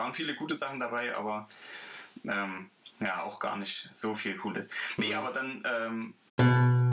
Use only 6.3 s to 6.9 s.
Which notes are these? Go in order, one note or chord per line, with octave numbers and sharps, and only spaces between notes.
B2